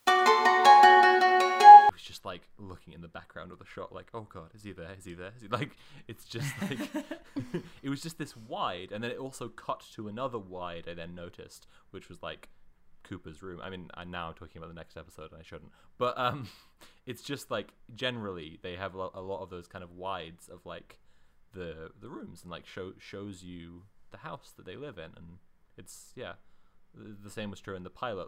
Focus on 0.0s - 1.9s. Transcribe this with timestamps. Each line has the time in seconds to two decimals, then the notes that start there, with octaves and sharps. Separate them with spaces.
0.07 F#4 D6
0.26 A4 C6
0.45 F#4 A#5
0.65 C#5 G#5
0.83 F#4
1.03 F#4
1.21 F#4
1.40 C#5
1.60 G#4 G#5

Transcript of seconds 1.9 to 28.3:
was just like looking in the background of the shot, like, oh god, is he there? Is he there? Is he like? It's just like it was just this wide, and then it also cut to another wide. I then noticed, which was like Cooper's room. I mean, I'm now talking about the next episode, and I shouldn't. But um, it's just like generally they have a lo- a lot of those kind of wides of like the the rooms and like show shows you the house that they live in, and it's yeah. The same was true in the pilot.